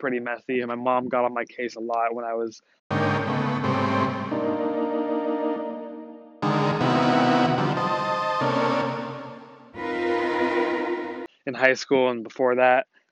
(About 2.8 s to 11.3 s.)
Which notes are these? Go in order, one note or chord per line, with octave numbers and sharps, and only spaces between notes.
G#2 D3 A#3 C#4 D#4 G5
C#3 A3 B3
G#2 C3 G3 A3 C4 C#4
A#3 D4 D#4
D3 D#3 G#3
C3 D#3 B3 E4 F#4
D3 F3 G3
C5 D#5 A5
C3 A#3 C#4 D4 A4
C4 D#4 F4 A#4 B4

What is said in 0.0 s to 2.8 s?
pretty messy. And my mom got on my case a lot when I was